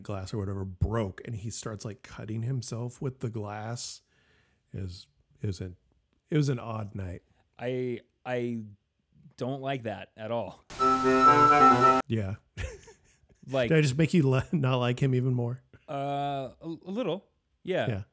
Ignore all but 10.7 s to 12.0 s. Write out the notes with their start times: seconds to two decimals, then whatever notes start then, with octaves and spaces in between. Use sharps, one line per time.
10.79 C3 E6
11.02 C3
11.26 B2 D3
11.49 D3
11.60 C3
11.70 B2
11.81 C3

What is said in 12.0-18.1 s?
Yeah. Like Did I just make you le- not like him even more? uh, a, a little, yeah. Yeah,